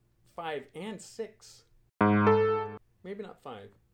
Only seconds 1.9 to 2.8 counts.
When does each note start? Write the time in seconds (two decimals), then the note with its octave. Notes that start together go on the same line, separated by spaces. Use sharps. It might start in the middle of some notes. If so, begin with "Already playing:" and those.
2.01 G#2
2.27 A4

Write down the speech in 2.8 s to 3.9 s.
Maybe not five.